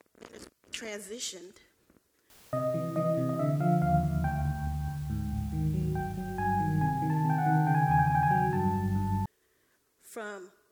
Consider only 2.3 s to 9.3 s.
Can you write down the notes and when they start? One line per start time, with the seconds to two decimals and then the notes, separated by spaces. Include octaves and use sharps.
2.53 C3 D#5
2.74 E3
2.96 E3 D#5
3.17 C3
3.29 D#5
3.39 D3 E5
3.60 F3 F5
3.82 D#2 F5
4.03 D#2
4.24 D2 G5
4.45 D2
4.67 D2
4.88 D2
5.10 G#2
5.31 A1
5.53 D#3
5.74 F#3
5.95 G1 G5
6.17 F#3
6.38 G2 G#5
6.60 D#3
6.81 C3 G#5
7.02 D#3
7.10 A5
7.24 C3
7.30 G5
7.38 F#5
7.46 D#3
7.67 C#3 G5
7.75 G#5
7.83 G5
7.88 E2 G#5
7.99 G5
8.07 E2 G#5
8.15 G5
8.23 G#5
8.31 F#3 G5
8.52 G2 A5
8.74 G1
8.95 G2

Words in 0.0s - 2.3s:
it transitioned